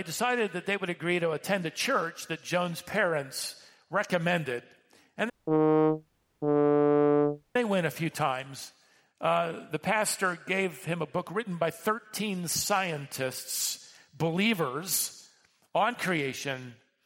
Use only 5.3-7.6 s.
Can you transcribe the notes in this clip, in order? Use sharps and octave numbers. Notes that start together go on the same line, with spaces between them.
D#3
D3